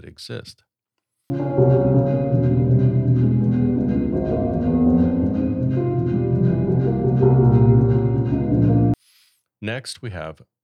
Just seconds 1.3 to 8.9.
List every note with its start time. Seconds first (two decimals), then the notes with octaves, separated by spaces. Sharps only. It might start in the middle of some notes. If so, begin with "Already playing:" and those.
Already playing: C#3 F4
1.40 C#4
1.57 C2
1.75 C2
1.94 C#3
2.12 A#3
2.31 E1
2.49 G3
2.67 C3
2.86 E4
3.03 E1
3.21 G#3
3.40 E2
3.58 G3
3.76 C#2
3.95 C#2
4.13 G#1
4.31 A#3
4.48 E2
4.67 E2
4.86 F2
5.03 C4
5.22 G#2
5.39 G#2
5.58 C3
5.77 F4
5.95 E1
6.13 G3
6.31 F1
6.49 E3
6.68 C2
6.86 A#3
7.04 C2
7.22 C2
7.40 A#2
7.58 G4
7.76 C#3
7.95 F4
8.13 C#2
8.32 C#2
8.49 A#1
8.68 A#3